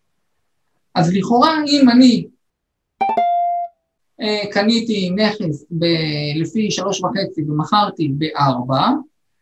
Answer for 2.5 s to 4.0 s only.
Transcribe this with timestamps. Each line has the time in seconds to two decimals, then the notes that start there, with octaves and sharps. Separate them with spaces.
3.01 G5
3.09 A5
3.17 F5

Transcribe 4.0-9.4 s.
uh, קניתי נכס ב- לפי שלוש וחצי ומכרתי בארבע,